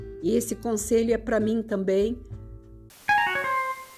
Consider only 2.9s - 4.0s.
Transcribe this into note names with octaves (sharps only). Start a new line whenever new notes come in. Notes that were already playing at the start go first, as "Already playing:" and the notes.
G#5
A#5
F#4
C#5
C5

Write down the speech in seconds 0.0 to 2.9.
e esse conselho é para mim também,